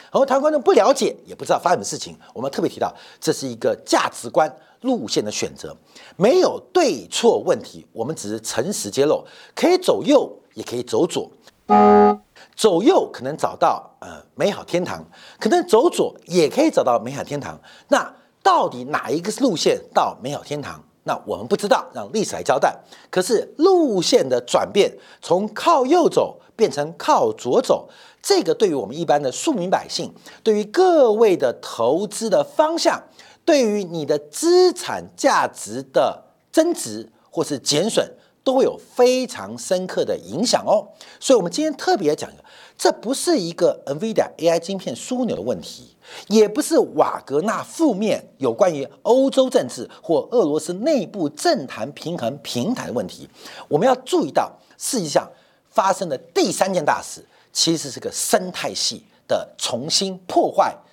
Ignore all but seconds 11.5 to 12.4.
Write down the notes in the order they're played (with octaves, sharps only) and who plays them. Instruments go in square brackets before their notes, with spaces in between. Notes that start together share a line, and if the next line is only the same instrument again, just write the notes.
[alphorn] G#3 [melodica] B3 G#4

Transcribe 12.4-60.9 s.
走右可能找到呃美好天堂，可能走左也可以找到美好天堂。那到底哪一个路线到美好天堂？那我们不知道，让历史来交代。可是路线的转变，从靠右走变成靠左走，这个对于我们一般的庶民百姓，对于各位的投资的方向，对于你的资产价值的增值或是减损，都会有非常深刻的影响哦。所以，我们今天特别讲一个，这不是一个 NVIDIA AI 晶片枢纽的问题。也不是瓦格纳负面有关于欧洲政治或俄罗斯内部政坛平衡平台的问题，我们要注意到，世界上发生的第三件大事，其实是个生态系的重新破坏